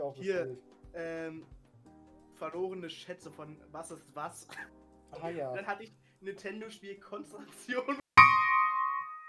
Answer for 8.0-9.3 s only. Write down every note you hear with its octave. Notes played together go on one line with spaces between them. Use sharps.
C6 C#6 D#6 A#6 C#7 D7